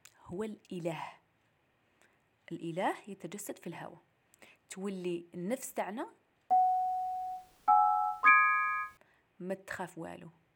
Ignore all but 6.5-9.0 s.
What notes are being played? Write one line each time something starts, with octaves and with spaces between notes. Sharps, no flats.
F#5
F#5 G#5 E6
C6 D#6 G#6 C#7 D7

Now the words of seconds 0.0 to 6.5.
هو الإله. الإله يتجسد في الهوى. تولي النفس تاعنا